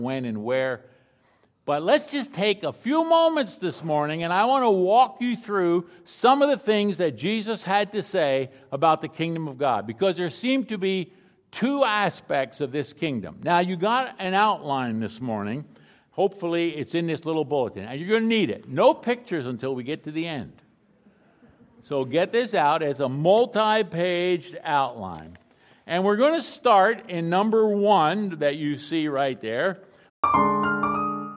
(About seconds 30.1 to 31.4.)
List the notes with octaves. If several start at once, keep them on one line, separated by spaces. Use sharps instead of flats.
D6
D3 G#3 D4 C6
F6
D6
D#6